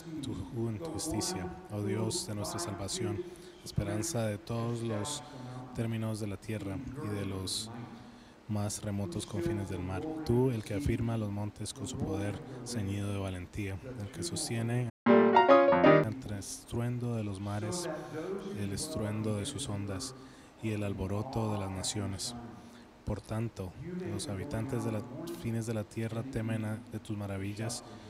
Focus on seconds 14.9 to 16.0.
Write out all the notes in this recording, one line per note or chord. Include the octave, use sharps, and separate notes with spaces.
A#2 G3 A3
F#4 F5 A#5
C#4 F4 C#5 D#6
F2 C#5
D#3 G3 D4 D#4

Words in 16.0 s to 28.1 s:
ante el estruendo de los mares, el estruendo de sus ondas y el alboroto de las naciones. Por tanto, los habitantes de los fines de la tierra temen de tus maravillas.